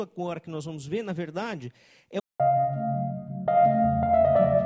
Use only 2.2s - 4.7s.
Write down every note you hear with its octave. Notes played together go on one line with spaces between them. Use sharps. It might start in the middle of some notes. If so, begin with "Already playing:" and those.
C#3 D#5 F5
C#3
A3
F#3
C#3
F#3
C#3 D#5 F5
A3
E2
C#3 F5
E5
A3 D#5
F#3 D5 E5